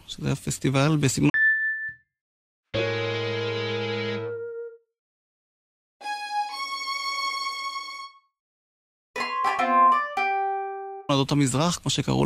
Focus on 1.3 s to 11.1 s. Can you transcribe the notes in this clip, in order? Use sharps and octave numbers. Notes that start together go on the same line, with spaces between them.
A6
A2 G#3 F#4 A#4 C#5
G#5
C#6
B4 C#5 C6
G4 C#5 G#5 B5
B3 C4 F4
D5
G4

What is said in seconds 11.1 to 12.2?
עדות המזרח, כמו שקראו